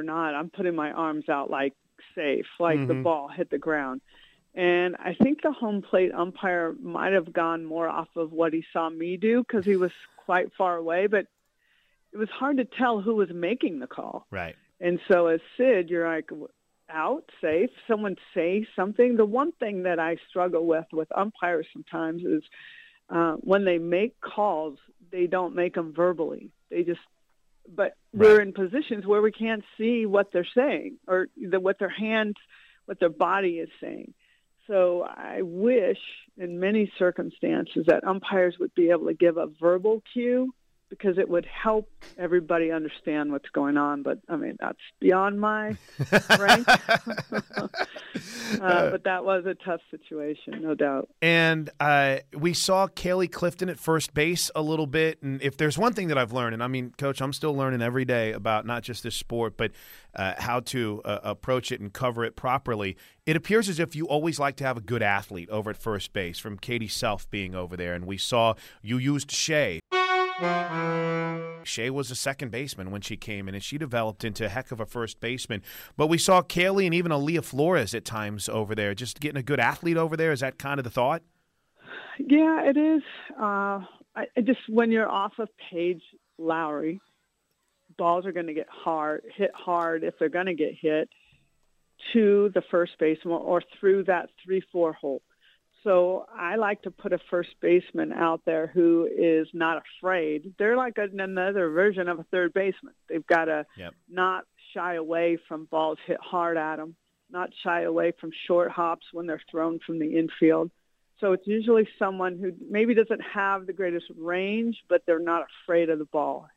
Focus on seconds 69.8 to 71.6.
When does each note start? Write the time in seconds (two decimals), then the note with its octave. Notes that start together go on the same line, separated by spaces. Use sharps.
69.92 F#4
70.41 F3
70.70 E3